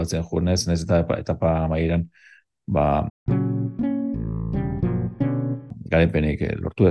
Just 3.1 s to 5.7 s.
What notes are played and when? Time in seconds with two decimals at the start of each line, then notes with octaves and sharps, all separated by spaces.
3.28 A#2 C#3 F#3 C#4
3.79 A#3 B3 C#4
4.14 A1
4.53 E1 C#3 G3
4.82 F#1 A#2 F3 F#3
5.20 B2 D3 C#4